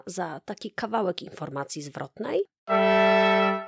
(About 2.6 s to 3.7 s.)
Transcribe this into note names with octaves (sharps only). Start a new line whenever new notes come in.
G3 A4 E5